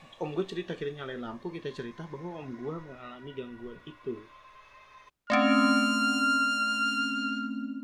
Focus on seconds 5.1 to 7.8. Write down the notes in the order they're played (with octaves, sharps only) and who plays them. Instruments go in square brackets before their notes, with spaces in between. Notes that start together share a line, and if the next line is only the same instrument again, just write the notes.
[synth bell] A3 C4 C#4 [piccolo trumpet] F6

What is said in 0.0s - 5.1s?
om gue cerita kita nyalain lampu kita cerita bahwa om gue mengalami gangguan itu.